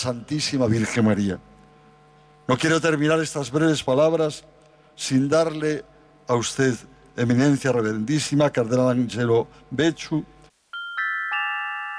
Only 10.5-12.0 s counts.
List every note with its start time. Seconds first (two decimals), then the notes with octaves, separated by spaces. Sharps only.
10.73 F6 G7
10.97 E6 G6 A6 B6
11.31 G#5 D6 A6 E7 F7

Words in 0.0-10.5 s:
Santísima Virgen María. No quiero terminar estas breves palabras sin darle a usted, eminencia reverendísima, Cardenal Angelo Bechu,